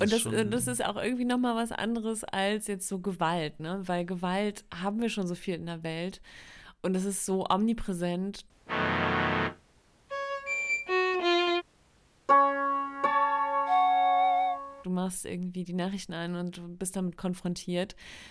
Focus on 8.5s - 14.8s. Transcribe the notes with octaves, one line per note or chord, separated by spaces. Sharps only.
F2 B2 D#3 F#3 A3
C#5
D7
F#4
F4
C#4 C#5
C#5 A5
F#5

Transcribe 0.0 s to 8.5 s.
Und ist das, schon. äh, das ist auch irgendwie nochmal was anderes als jetzt so Gewalt, ne? Weil Gewalt haben wir schon so viel in der Welt. Und es ist so omnipräsent.